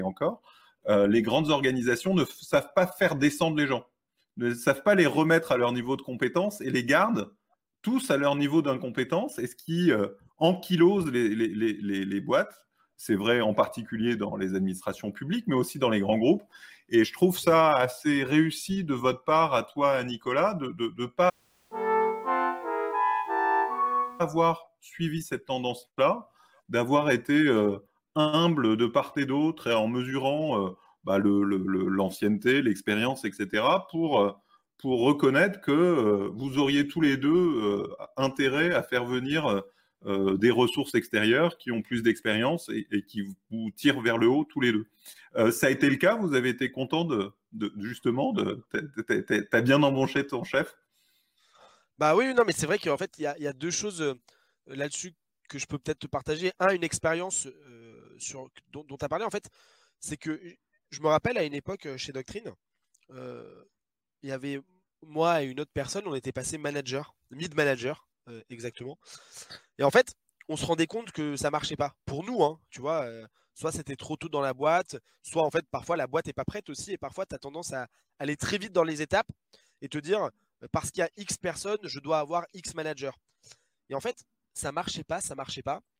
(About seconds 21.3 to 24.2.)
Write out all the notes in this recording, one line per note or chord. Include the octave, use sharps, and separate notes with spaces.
G3 A#3 A4
C4 F4 F#5 A5 C6
E4 G#4 A#4
G#5 A5 B5
E4 G4 A#4 F#5 A5
B3 C#6